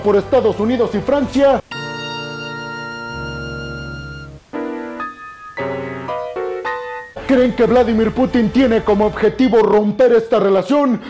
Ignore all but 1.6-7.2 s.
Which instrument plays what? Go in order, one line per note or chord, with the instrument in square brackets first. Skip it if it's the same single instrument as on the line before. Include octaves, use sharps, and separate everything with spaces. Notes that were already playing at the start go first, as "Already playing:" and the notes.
[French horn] A#2 [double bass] D3 [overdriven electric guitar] A#5 [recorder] F6
[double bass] C#2 D#3
[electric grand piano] B3 D4 E4 A#4
D#6 G#6 A6
F#2 C3 G#4 C#5 A#5 B6
B4 D#5 F5 B5 D6
F#4 A4 A#4 C5
B4 A5 C6 D#6 A6 A#6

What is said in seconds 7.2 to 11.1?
¿Creen que Vladimir Putin tiene como objetivo romper esta relación?